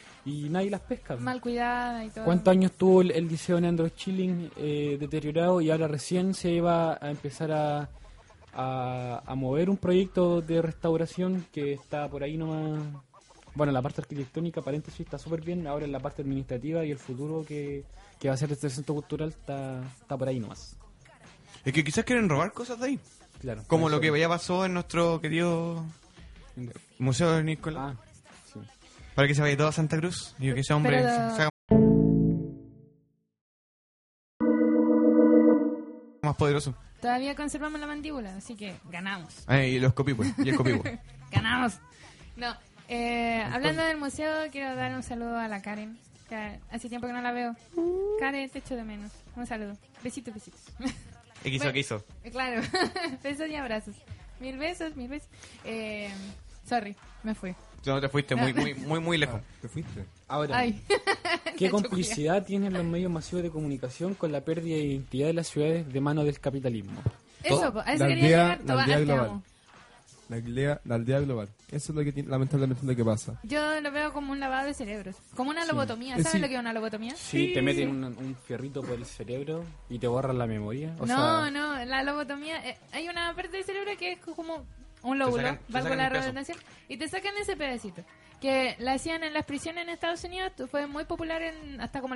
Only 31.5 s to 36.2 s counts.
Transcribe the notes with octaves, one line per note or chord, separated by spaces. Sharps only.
A1 C#3 A3
A#3 D4 D#4 B4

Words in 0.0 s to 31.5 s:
y nadie las pesca. Mal cuidada y todo. ¿Cuántos años tuvo el, el liceo Neandro Chilling eh, deteriorado y ahora recién se iba a empezar a, a, a mover un proyecto de restauración que está por ahí nomás? Bueno, la parte arquitectónica, paréntesis, está súper bien. Ahora en la parte administrativa y el futuro que, que va a ser este centro cultural está, está por ahí nomás. Es que quizás quieren robar cosas de ahí. Claro. Como lo que ya pasó en nuestro querido Museo de Nicolás. Ah. Para que se vaya todo a Santa Cruz y que ese hombre Pero- se haga